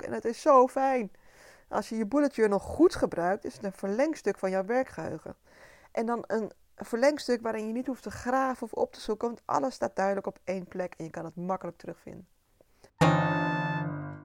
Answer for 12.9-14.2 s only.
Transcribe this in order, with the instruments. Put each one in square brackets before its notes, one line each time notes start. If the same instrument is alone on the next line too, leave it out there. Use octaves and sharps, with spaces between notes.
[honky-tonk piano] G1 [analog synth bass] E3 [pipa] C4 C#4 D#4 [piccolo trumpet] A5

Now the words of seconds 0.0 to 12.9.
En het is zo fijn. Als je je bullet journal goed gebruikt, is het een verlengstuk van jouw werkgeheugen. En dan een verlengstuk waarin je niet hoeft te graven of op te zoeken, want alles staat duidelijk op één plek en je kan het makkelijk terugvinden.